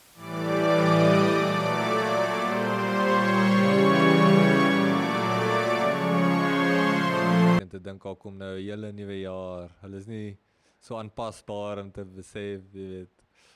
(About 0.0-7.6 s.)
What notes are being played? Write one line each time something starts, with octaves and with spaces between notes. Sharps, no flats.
A2 E3 G3 D5 D6
D#5 D#6
A#2 F#3 A3 D5 D6
A#2 G3 C5 C6
C#5 C#6
C#3 E3 G3 C#5 C#6
C#5 C#6
A#2 F#3 A3 D5 D6
D5 D6
C#3 F3 G#3 C#5 C#6
C5 C6
A#2 F3 A3